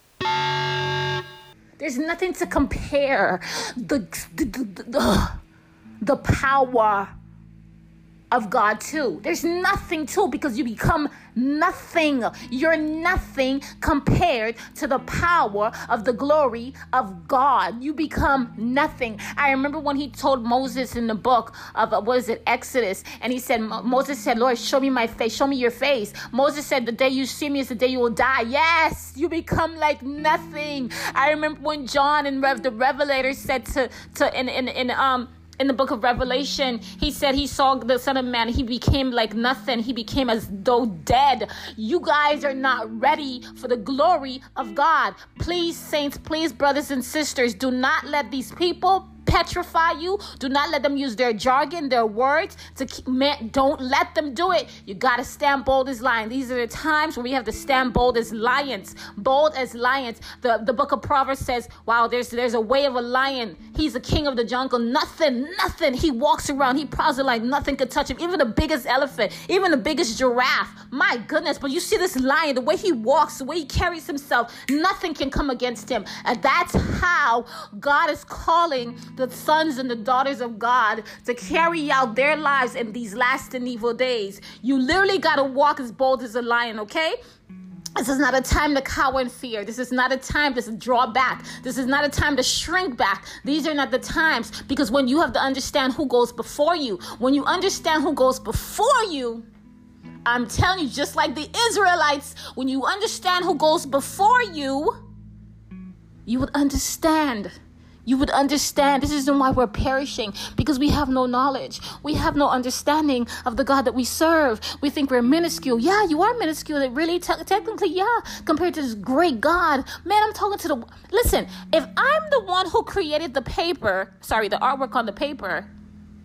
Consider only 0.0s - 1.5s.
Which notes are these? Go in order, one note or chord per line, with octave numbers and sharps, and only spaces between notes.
F#4 A5